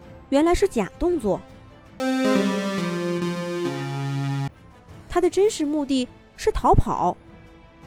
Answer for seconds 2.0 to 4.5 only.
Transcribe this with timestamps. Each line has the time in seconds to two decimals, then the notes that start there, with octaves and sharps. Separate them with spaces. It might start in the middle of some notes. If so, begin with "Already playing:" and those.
Already playing: C4
2.25 G#3
2.35 G3
2.78 F3
3.22 F3
3.65 C#3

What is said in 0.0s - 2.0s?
原来是假动作，